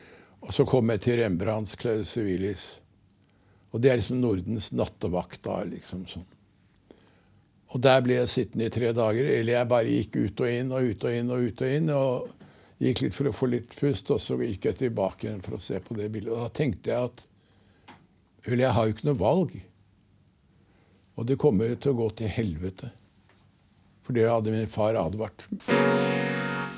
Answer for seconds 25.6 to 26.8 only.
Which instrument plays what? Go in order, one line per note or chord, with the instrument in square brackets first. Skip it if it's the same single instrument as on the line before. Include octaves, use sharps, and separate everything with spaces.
[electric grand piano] C#3 F#3 A#3 B3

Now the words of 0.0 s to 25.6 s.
Og så kom jeg til Rembrandts Claus Civilis. Og det er liksom Nordens nattevakt. da, liksom sånn. Og der ble jeg sittende i tre dager. Eller jeg bare gikk ut og inn og ut og inn og ut og inn. Og gikk litt for å få litt pust, og så gikk jeg tilbake igjen for å se på det bildet. Og da tenkte jeg at Vel, jeg har jo ikke noe valg. Og det kommer til å gå til helvete. For det hadde min far advart